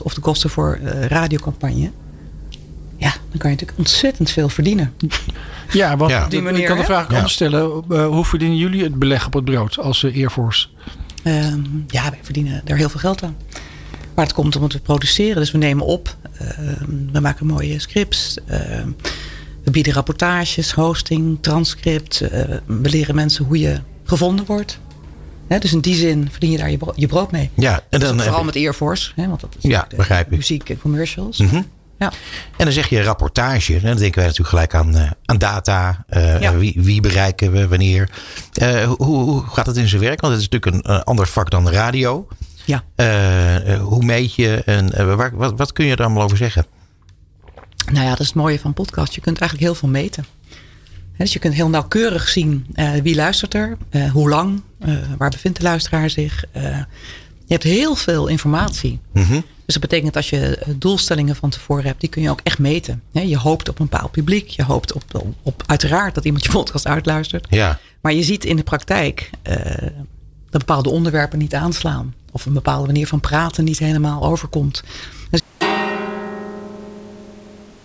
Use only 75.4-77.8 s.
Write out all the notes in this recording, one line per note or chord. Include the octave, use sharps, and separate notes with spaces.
F2 A2 F#3 G#3 G4 A#5